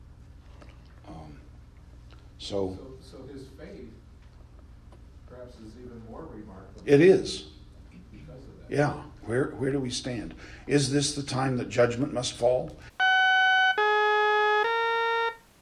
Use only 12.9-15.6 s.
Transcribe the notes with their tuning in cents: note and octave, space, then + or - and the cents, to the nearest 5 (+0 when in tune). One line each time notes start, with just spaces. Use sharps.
F#5 +30
G#4 +25
A#4 -25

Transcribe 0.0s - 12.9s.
Um, so, so, so, his faith perhaps is even more remarkable. It is. Yeah. Where, where do we stand? Is this the time that judgment must fall?